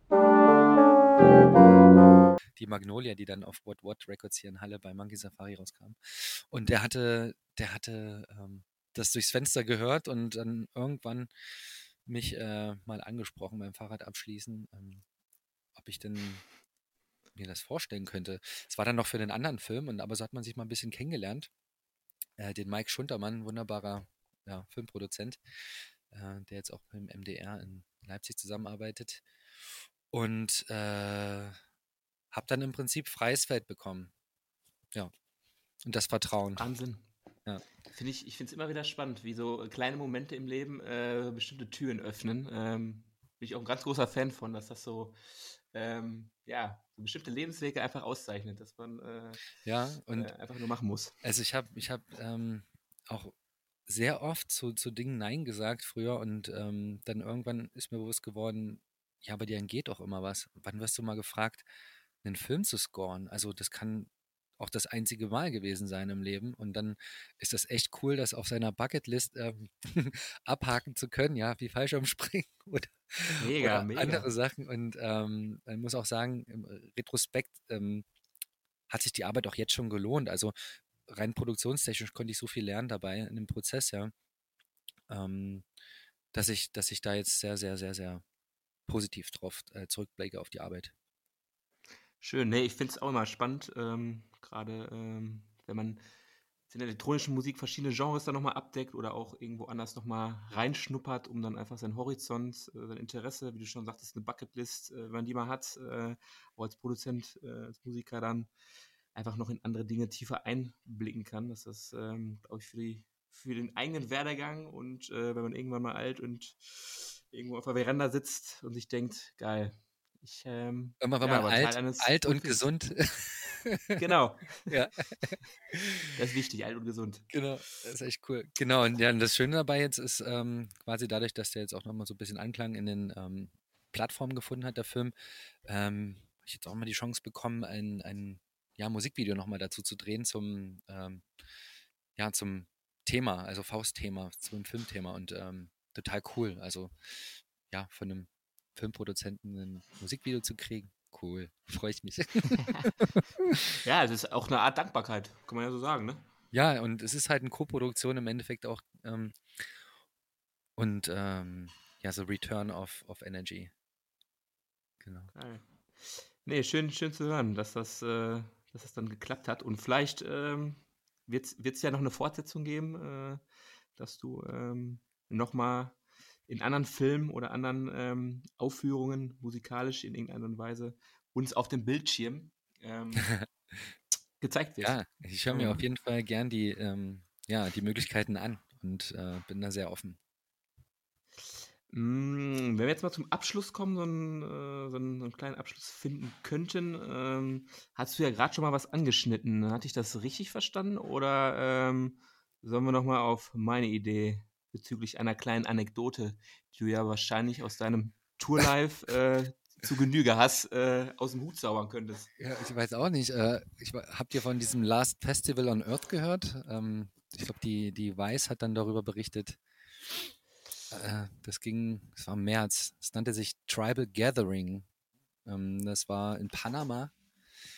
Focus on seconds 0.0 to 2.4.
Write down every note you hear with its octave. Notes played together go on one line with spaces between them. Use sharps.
G3 A3 D4
D3
C#4
F1 G3 B3 G4
F#2 A#3 F4 B4
F3